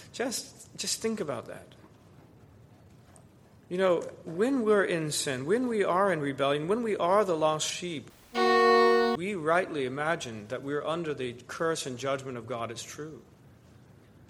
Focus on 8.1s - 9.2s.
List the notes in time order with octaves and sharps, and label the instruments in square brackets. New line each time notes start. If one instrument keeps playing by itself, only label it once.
[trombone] A#3 [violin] F#4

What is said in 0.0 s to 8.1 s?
just, just think about that. You know, when we're in sin, when we are in rebellion, when we are the lost sheep,